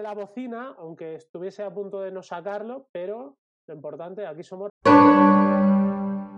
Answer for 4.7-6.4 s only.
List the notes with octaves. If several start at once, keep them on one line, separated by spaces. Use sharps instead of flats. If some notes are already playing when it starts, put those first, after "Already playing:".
G3 D4 B4 C#5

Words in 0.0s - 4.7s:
la bocina, aunque estuviese a punto de no sacarlo, pero lo importante, aquí somos